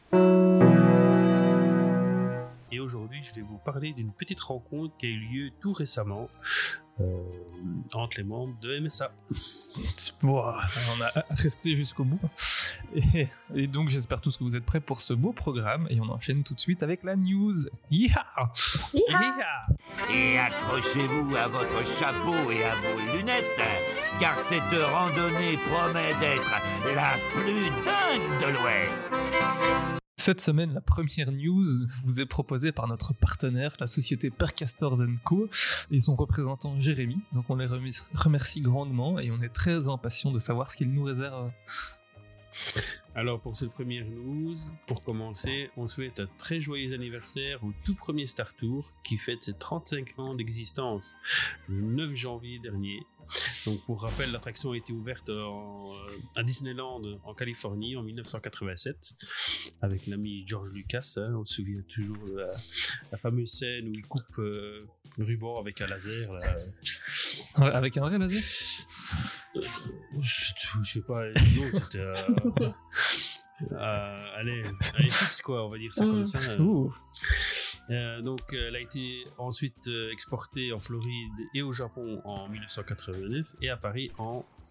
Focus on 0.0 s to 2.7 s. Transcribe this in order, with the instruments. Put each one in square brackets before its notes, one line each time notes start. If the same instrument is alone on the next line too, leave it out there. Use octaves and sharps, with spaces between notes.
[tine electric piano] F#3 [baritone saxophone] E4
[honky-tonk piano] B2 E3